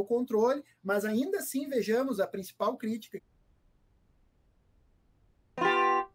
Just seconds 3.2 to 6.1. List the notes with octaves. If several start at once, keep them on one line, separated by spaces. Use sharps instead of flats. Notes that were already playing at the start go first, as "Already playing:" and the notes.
B3 F4 G4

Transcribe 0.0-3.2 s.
o controle, mas ainda assim vejamos a principal crítica